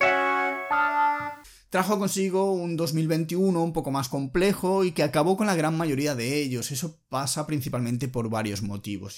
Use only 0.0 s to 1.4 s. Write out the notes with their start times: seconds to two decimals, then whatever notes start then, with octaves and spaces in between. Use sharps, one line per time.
0.01 C#4 F#4 C#5 E5 F#5
0.71 D4 A5 D#6 F6